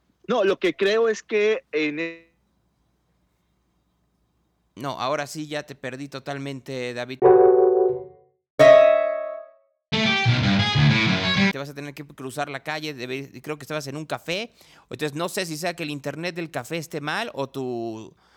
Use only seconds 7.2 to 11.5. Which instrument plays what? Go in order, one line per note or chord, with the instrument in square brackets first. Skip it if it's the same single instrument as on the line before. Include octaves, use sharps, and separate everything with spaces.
[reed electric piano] F#4 G4 A4 B4 C#5 F#5
[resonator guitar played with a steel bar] C#5 D#5 E5
[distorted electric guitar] A3
G4
B1
G2
G#4
D2
A2
F#2
C#5
G3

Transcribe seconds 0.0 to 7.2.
No, lo que creo es que en no, ahora sí ya te perdí totalmente, David.